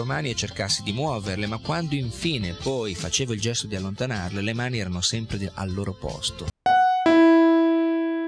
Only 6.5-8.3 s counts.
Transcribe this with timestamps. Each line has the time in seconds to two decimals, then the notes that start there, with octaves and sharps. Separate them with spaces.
6.66 F#5
7.06 E4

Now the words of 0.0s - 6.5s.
mani e cercassi di muoverle, ma quando infine poi facevo il gesto di allontanarle, le mani erano sempre al loro posto.